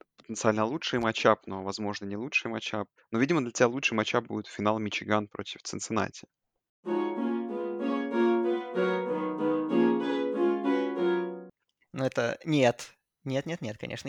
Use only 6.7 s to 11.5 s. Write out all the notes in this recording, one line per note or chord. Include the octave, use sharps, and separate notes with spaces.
F3 G#3 D#4 F#4 C#5
A#3 C#4 F4
G#3 B3 F4
A#3 C#4 G#4 C#5
A#3 F4 A#4 C#5
B3 F4 B4
F#3 B3 F#4 A#4 C#5
D#3 F#3 B3
D#3 G#3 B3
F3 A#3 C#4 G#4 C#5
C#4 G#4 B4
G#3 C#4 F4
C#4 F#4 B4
F#3 B3 F4 A#4 C#5